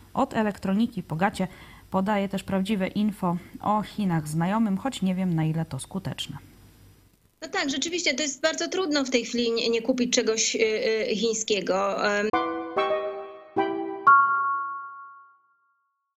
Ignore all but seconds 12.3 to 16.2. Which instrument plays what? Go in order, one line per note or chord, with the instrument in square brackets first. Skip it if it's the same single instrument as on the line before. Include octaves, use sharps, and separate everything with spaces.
[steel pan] E4 B4 F#5 C6 D6
G4 D#5 G5 C#6 E6
D#5
E4 G4 G5 B5
[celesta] C#6 F6